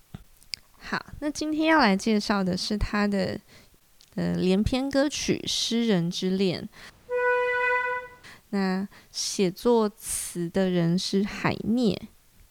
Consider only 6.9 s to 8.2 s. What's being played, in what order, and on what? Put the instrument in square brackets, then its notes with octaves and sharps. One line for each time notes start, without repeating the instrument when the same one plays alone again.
[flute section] B4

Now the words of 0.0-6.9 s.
好，那今天要来介绍的是他的呃连篇歌曲《诗人之恋》。